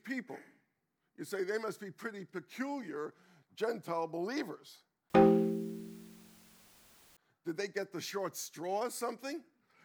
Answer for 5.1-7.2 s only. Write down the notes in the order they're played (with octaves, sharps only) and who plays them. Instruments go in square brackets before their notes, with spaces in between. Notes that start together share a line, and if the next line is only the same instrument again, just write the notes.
[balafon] F3 A3 E4 G4 C5 G5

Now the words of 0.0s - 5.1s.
people. You say they must be pretty peculiar Gentile believers.